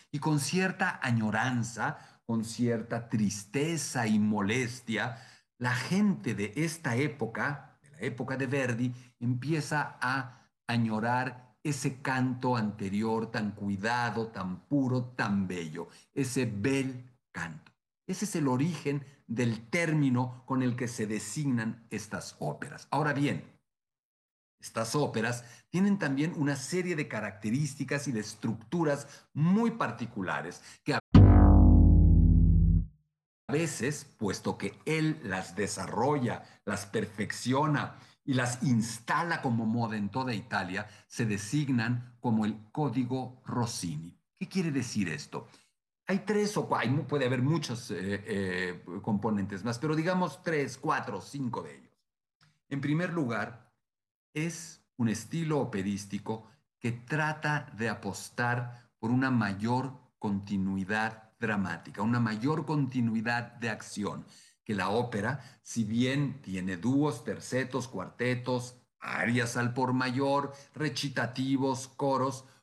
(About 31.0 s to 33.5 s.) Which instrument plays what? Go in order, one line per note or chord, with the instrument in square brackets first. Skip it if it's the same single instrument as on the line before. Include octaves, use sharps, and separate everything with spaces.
[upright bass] G1 E2